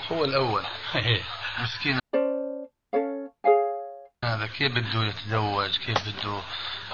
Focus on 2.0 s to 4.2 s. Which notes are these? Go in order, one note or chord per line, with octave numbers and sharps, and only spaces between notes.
C#4 C5 D5 A5
C#4 A4 C#5 F5
G#4 C#5 F5 G#5